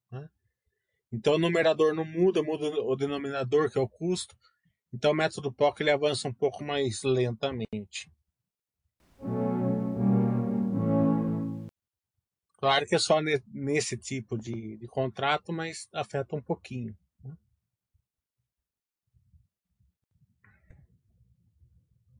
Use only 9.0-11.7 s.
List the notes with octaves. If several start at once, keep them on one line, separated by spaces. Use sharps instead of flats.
B2 F#3 A3 C#4
B2 G3 A#3 C#4
A2 E3 A3 C#4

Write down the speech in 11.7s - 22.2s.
Claro que é só nesse tipo de, de contrato, mas afeta um pouquinho.